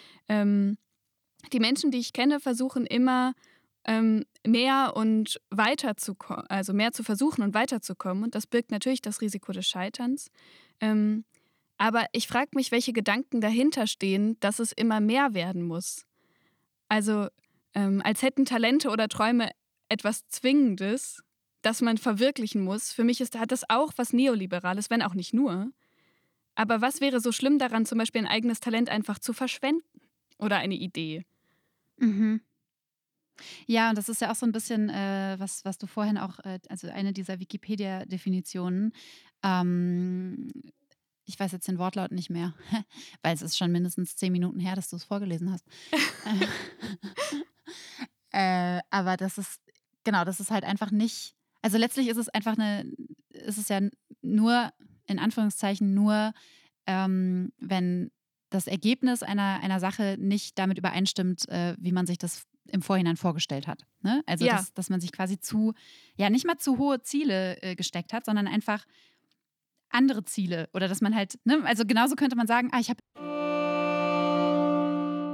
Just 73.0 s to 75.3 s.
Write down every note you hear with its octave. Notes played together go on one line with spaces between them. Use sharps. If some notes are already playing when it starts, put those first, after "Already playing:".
F3 D4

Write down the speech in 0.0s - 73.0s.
ähm, die Menschen, die ich kenne, versuchen immer ähm, mehr und weiter zu also mehr zu versuchen und weiterzukommen. Und das birgt natürlich das Risiko des Scheiterns. Ähm, aber ich frage mich, welche Gedanken dahinter stehen, dass es immer mehr werden muss. Also ähm, als hätten Talente oder Träume etwas Zwingendes, das man verwirklichen muss. Für mich ist, hat das auch was Neoliberales, wenn auch nicht nur. Aber was wäre so schlimm daran, zum Beispiel ein eigenes Talent einfach zu verschwenden? Oder eine Idee? Mhm. Ja, und das ist ja auch so ein bisschen, äh, was, was du vorhin auch, äh, also eine dieser Wikipedia-Definitionen, ähm, ich weiß jetzt den Wortlaut nicht mehr, weil es ist schon mindestens zehn Minuten her, dass du es vorgelesen hast. äh, aber das ist, genau, das ist halt einfach nicht also letztlich ist es einfach eine, ist es ja nur, in Anführungszeichen, nur, ähm, wenn das Ergebnis einer, einer Sache nicht damit übereinstimmt, äh, wie man sich das im Vorhinein vorgestellt hat. Ne? Also, ja. dass, dass man sich quasi zu, ja, nicht mal zu hohe Ziele äh, gesteckt hat, sondern einfach andere Ziele oder dass man halt, ne, also genauso könnte man sagen, ah, ich habe